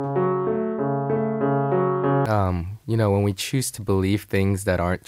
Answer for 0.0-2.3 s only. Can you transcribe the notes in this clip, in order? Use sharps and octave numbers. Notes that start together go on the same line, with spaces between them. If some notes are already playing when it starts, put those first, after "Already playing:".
Already playing: C#3
F#3
A3
C#3
A3
C#3
F#3
C#3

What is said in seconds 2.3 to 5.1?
um you know when we choose to believe things that aren't